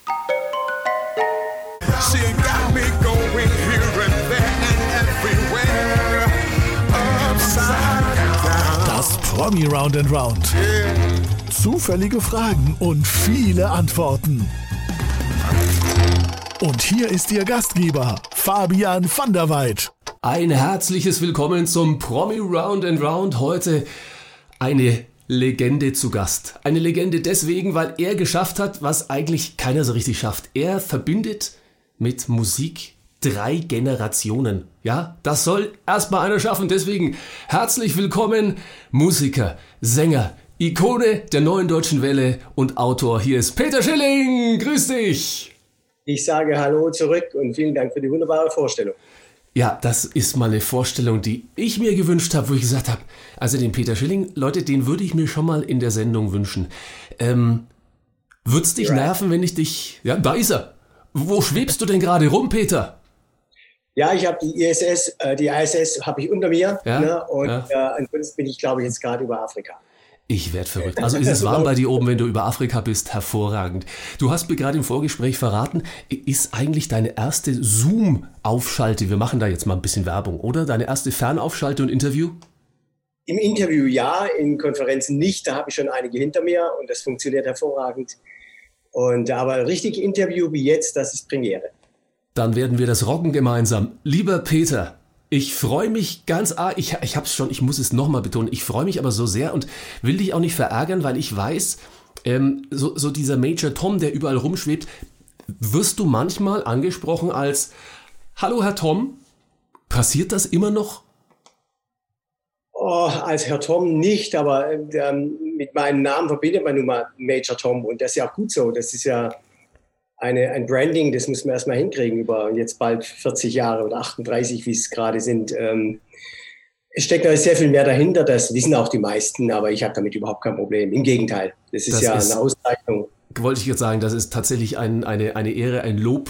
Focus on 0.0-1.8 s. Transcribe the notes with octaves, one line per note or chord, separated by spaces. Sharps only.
G5 A#5 D#6
C5 D5 C#7
C6
F#6
D#5 F#5 C6 B6
A4 D#5 F#5 G#5 A#5 A#6